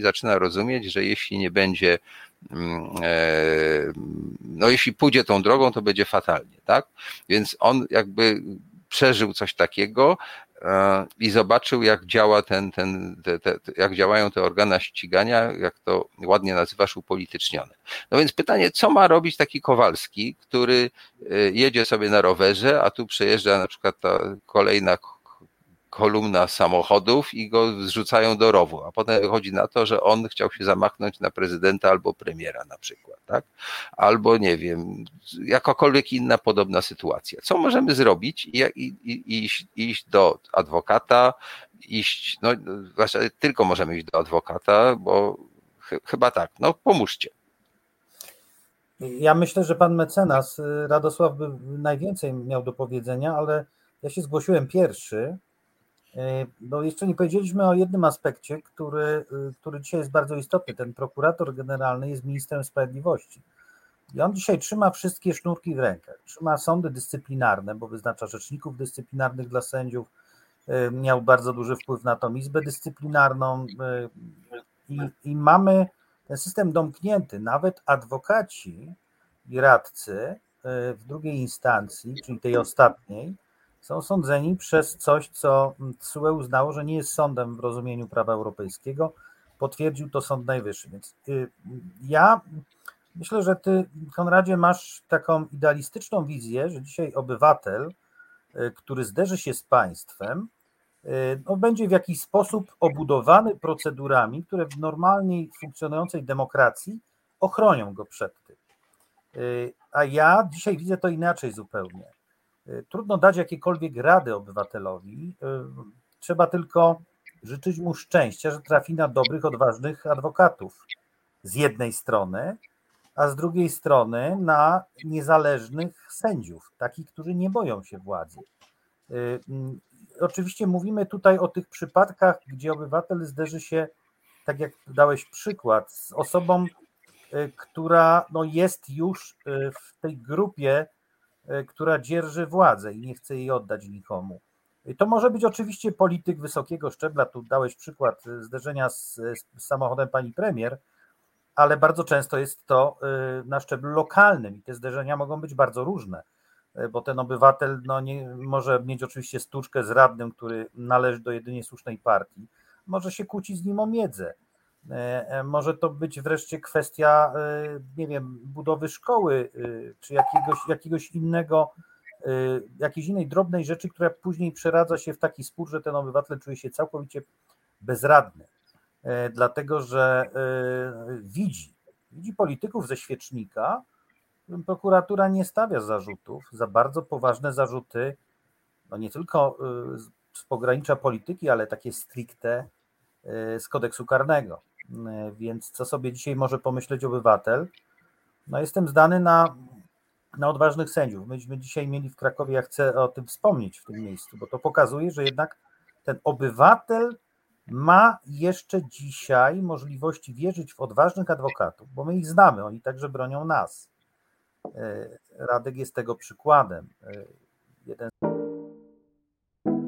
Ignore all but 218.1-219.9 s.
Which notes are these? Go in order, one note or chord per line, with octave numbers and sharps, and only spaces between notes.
E3 A3 D4 G4 A#4
D#3 G#3 B3 E4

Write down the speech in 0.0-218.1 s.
i zaczyna rozumieć, że jeśli nie będzie, mm, e, no jeśli pójdzie tą drogą, to będzie fatalnie, tak? Więc on jakby przeżył coś takiego, i zobaczył, jak działa ten, ten, te, te, jak działają te organa ścigania, jak to ładnie nazywasz, upolitycznione. No więc pytanie, co ma robić taki Kowalski, który y, jedzie sobie na rowerze, a tu przejeżdża na przykład ta kolejna kolumna samochodów i go zrzucają do rowu, a potem wychodzi na to, że on chciał się zamachnąć na prezydenta albo premiera na przykład, tak? Albo nie wiem, jakakolwiek inna podobna sytuacja. Co możemy zrobić? I, i, i iść, iść do adwokata, iść, no właśnie tylko możemy iść do adwokata, bo ch chyba tak, no pomóżcie. Ja myślę, że pan mecenas y, Radosław by najwięcej miał do powiedzenia, ale ja się zgłosiłem pierwszy, bo jeszcze nie powiedzieliśmy o jednym aspekcie, który, y, który dzisiaj jest bardzo istotny. Ten prokurator generalny jest ministrem sprawiedliwości. I on dzisiaj trzyma wszystkie sznurki w rękach. Trzyma sądy dyscyplinarne, bo wyznacza rzeczników dyscyplinarnych dla sędziów. E, miał bardzo duży wpływ na tą izbę dyscyplinarną. E, I, i mamy ten system domknięty. Nawet adwokaci i radcy w drugiej instancji, czyli tej ostatniej, są sądzeni przez coś, co TSUE uznało, że nie jest sądem w rozumieniu prawa europejskiego. Potwierdził to Sąd Najwyższy. Więc y, ja myślę, że ty, Konradzie, masz taką idealistyczną wizję, że dzisiaj obywatel, y, który zderzy się z państwem, y, no, będzie w jakiś sposób obudowany procedurami, które w normalnej funkcjonującej demokracji ochronią go przed tym. A ja dzisiaj widzę to inaczej zupełnie. Y, trudno dać jakiekolwiek rady obywatelowi. Y, trzeba tylko życzyć mu szczęścia, że trafi na dobrych, odważnych adwokatów z jednej strony, a z drugiej strony na niezależnych sędziów, takich, którzy nie boją się władzy. Y, mm, oczywiście mówimy tutaj o tych przypadkach, gdzie obywatel zderzy się, tak jak dałeś przykład, z osobą, która no jest już w tej grupie która dzierży władzę i nie chce jej oddać nikomu. To może być oczywiście polityk wysokiego szczebla, tu dałeś przykład zderzenia z, z samochodem pani premier, ale bardzo często jest to e, na szczeblu lokalnym i te zderzenia mogą być bardzo różne, e, bo ten obywatel no, nie, może mieć oczywiście stłuczkę z radnym, który należy do jedynie słusznej partii, może się kłócić z nim o miedzę, E, e, może to być wreszcie kwestia, e, nie wiem, budowy szkoły, czy jakiegoś, jakiegoś innego, jakiejś innej drobnej rzeczy, która później przeradza się w taki spór, że ten obywatel czuje się całkowicie bezradny, dlatego że widzi, widzi polityków ze świecznika, prokuratura nie stawia zarzutów za bardzo poważne zarzuty, no nie tylko z pogranicza polityki, ale takie stricte z kodeksu karnego. E, więc co sobie dzisiaj może pomyśleć obywatel? No jestem zdany na, na odważnych sędziów. Myśmy dzisiaj mieli w Krakowie, ja chcę o tym wspomnieć w tym miejscu, bo to pokazuje, że jednak ten obywatel ma jeszcze dzisiaj możliwości wierzyć w odważnych adwokatów, bo my ich znamy, oni także bronią nas. E, Radek jest tego przykładem. E, jeden